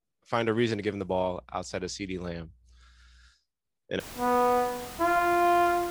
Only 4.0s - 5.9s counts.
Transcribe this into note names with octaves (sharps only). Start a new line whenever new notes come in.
B3
F4